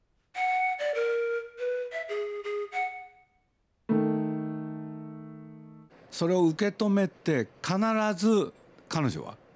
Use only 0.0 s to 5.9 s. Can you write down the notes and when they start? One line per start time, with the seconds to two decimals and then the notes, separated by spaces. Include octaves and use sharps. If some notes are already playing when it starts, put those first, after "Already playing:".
0.36 F#5
0.79 D5
0.95 A#4
1.59 B4
1.92 E5
2.09 G#4
2.44 G#4
2.72 F#5
3.89 D#3 A3